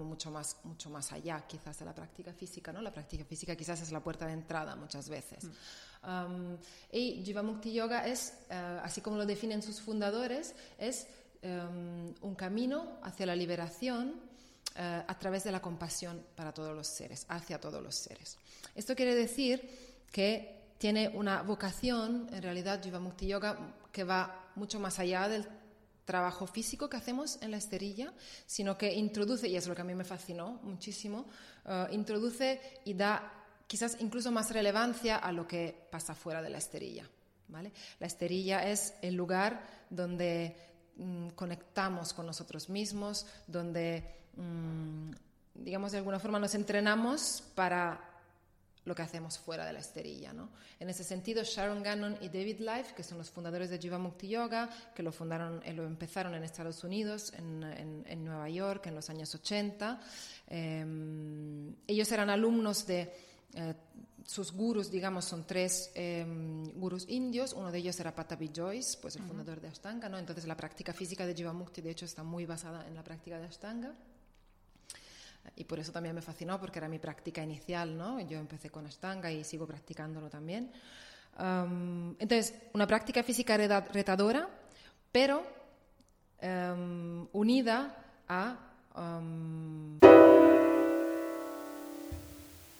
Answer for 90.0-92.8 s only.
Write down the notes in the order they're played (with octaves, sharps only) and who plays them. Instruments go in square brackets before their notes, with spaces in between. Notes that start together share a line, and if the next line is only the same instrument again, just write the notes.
[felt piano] D4 E4 G4 B4 C#5 D#5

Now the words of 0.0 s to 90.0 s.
mucho más, mucho más allá quizás de la práctica física. ¿no? La práctica física quizás es la puerta de entrada muchas veces. Mm. Um, y Jivamukti Yoga es, eh, así como lo definen sus fundadores, es Em, un camino hacia la liberación eh, a través de la compasión para todos los seres, hacia todos los seres. Esto quiere decir que tiene una vocación, en realidad, Jivamukti Yoga, que va mucho más allá del trabajo físico que hacemos en la esterilla, sino que introduce, y es lo que a mí me fascinó muchísimo, eh, introduce y da quizás incluso más relevancia a lo que pasa fuera de la esterilla. ¿vale? La esterilla es el lugar donde Mm, conectamos con nosotros mismos, donde, mm, digamos, de alguna forma nos entrenamos para lo que hacemos fuera de la esterilla. ¿no? En ese sentido, Sharon Gannon y David Life, que son los fundadores de Jivamukti Yoga, que lo, fundaron, eh, lo empezaron en Estados Unidos, en, en, Nueva York, en los años 80, em, ellos eran alumnos de eh, sus gurus, digamos, son tres gurus indios. Uno de ellos era Patabi Joyce, pues el fundador de Ashtanga, ¿no? Entonces la práctica física de Jivamukti, de hecho, está muy basada en la práctica de Ashtanga. Y por eso también me fascinó, porque era mi práctica inicial, ¿no? Yo empecé con Ashtanga y sigo practicándolo también. entonces, una práctica física retadora, pero em, unida a